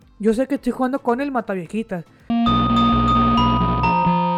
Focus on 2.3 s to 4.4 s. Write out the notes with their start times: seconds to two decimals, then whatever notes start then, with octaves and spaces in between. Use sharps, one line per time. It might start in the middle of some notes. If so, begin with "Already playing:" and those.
Already playing: A#3
2.46 B1 D#6
2.69 A#3
2.77 D#6
2.92 B1
3.08 D#6
3.15 A#3
3.37 B1 B5
3.60 F3
3.83 F3 A#5
4.06 F3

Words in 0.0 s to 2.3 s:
yo sé que estoy jugando con el Mataviejitas.